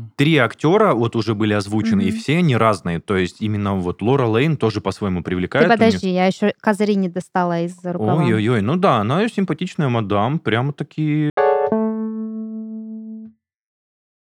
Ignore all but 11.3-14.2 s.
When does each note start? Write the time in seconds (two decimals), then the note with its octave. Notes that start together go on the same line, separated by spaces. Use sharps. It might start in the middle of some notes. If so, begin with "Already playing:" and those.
11.37 G#4 A4 C#5 D5 F#5 A5
11.72 A3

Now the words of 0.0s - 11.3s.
три актера вот уже были озвучены, и Мгм. все они разные. То есть именно вот Лора Лейн тоже по-своему Ты привлекает. Неё- подожди, я еще козыри не достала из рукава. Ой-ой-ой, ну да, она симпатичная мадам, прямо таки...